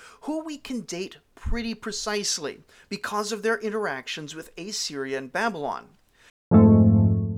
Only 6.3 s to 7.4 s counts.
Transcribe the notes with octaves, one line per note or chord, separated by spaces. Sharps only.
F2 G#2 A3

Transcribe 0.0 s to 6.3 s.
who we can date pretty precisely because of their interactions with Assyria and Babylon.